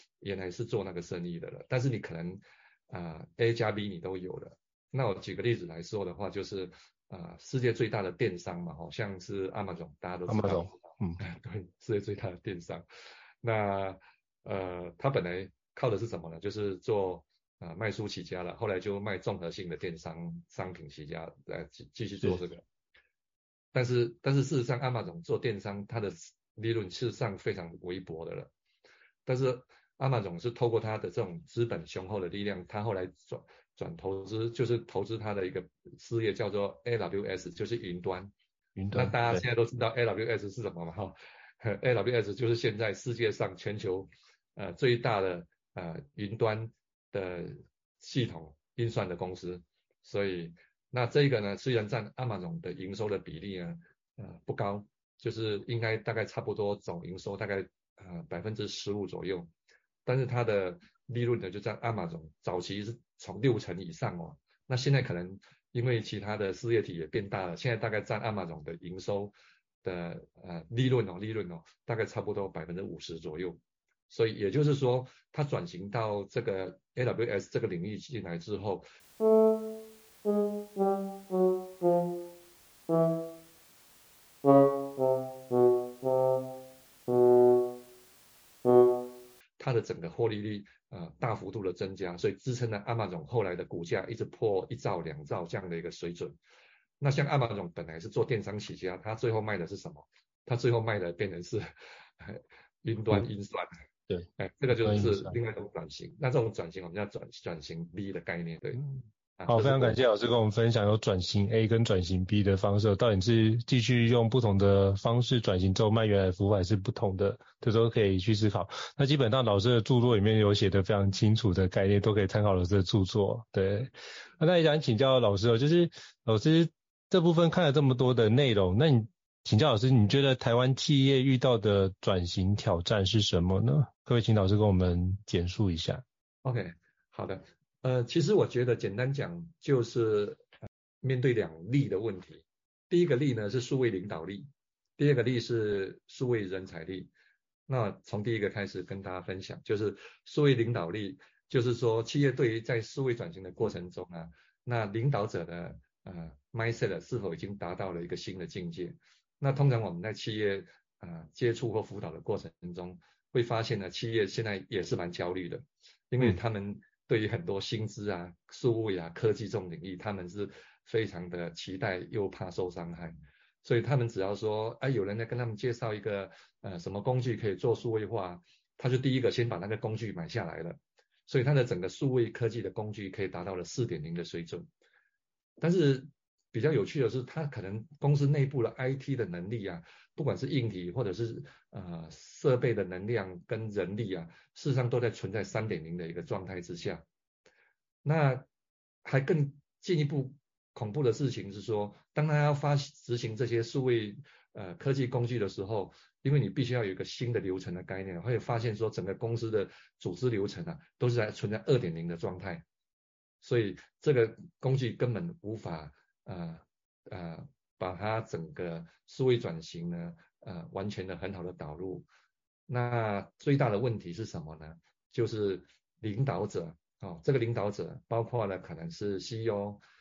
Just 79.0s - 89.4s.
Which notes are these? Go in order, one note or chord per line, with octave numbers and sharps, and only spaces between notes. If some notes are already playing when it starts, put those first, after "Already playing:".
A3
G#3
G3
F#3
F3
E3
C#3
C3
B2
C3
B2
B2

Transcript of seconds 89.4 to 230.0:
它的整个获利率呃大幅度的增加，所以支撑了 Amazon 后来的股价一直破一兆两兆这样的一个水准。那像 Amazon 本来是做电商起家，它最后卖的是什么？它最后卖的变成是云端运算，对，哎，这个就是另外一种转型。那这种转型我们叫转转型 B 的概念，对。嗯、好，非常感谢老师跟我们分享有转型 A 跟转型 B 的方式，到底是继续用不同的方式转型之后卖原来的服务，还是不同的，这都可以去思考。那基本上老师的著作里面有写的非常清楚的概念，都可以参考老师的著作。对，那也想请教老师哦，就是老师这部分看了这么多的内容，那你？请教老师，你觉得台湾企业遇到的转型挑战是什么呢？各位请老师跟我们简述一下。OK，好的。呃，其实我觉得简单讲就是面对两力的问题。第一个力呢是数位领导力，第二个力是数位人才力。那从第一个开始跟大家分享，就是数位领导力，就是说企业对于在数位转型的过程中啊，那领导者的呃 mindset 是否已经达到了一个新的境界？那通常我们在企业啊、呃、接触或辅导的过程中，会发现呢，企业现在也是蛮焦虑的，因为他们对于很多薪资啊、数位啊、科技这种领域，他们是非常的期待又怕受伤害，所以他们只要说，哎，有人在跟他们介绍一个呃什么工具可以做数位化，他就第一个先把那个工具买下来了，所以他的整个数位科技的工具可以达到了四点零的水准，但是。比较有趣的是，他可能公司内部的 IT 的能力啊，不管是硬体或者是呃设备的能量跟人力啊，事实上都在存在三点零的一个状态之下。那还更进一步恐怖的事情是说，当他要发执行这些数位呃科技工具的时候，因为你必须要有一个新的流程的概念，会发现说整个公司的组织流程啊，都是在存在二点零的状态，所以这个工具根本无法。呃呃，把它整个数位转型呢，呃，完全的很好的导入。那最大的问题是什么呢？就是 领导者，哦，这个领导者包括了可能是 CEO，